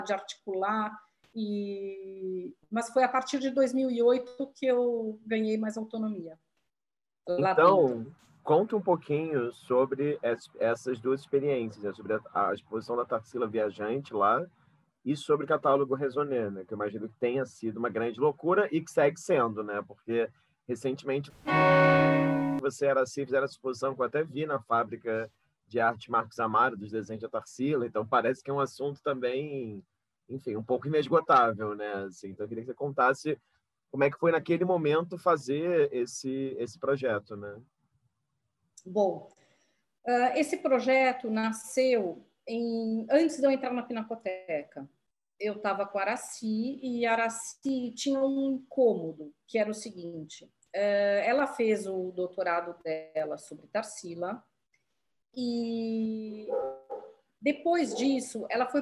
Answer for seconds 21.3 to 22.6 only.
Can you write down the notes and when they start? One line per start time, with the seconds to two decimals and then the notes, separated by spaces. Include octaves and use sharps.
21.47 D#3 C#4 F#4 B4 A#5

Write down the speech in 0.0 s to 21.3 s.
de articular. E... Mas foi a partir de 2008 que eu ganhei mais autonomia. então, dentro. Conta um pouquinho sobre essas duas experiências, né? sobre a, exposição da Tarsila Viajante lá e sobre o catálogo Resoné, né? que eu imagino que tenha sido uma grande loucura e que segue sendo, né? porque Recentemente